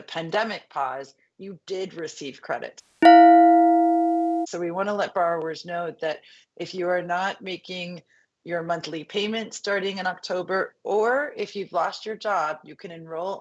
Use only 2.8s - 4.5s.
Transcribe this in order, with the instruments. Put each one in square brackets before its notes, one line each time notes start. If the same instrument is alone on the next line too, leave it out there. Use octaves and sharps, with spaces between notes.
[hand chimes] E4 F5